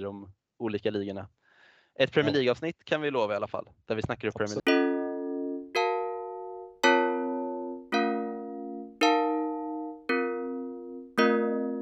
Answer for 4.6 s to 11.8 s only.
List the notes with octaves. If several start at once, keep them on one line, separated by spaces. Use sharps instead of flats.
C#4 F4 A4 D#5
F#4 A#4 F5 A5
C4 F4 A#4 C#5 A5
A3 C#4 F4 A#4 F5
D#4 A#4 F5 A5
C4 F4 A#4
A3 C4 F4 A#4 D#5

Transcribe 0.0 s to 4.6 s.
de olika ligorna. Ett Premier League-avsnitt kan vi lova i alla fall, där vi snackar upp Premier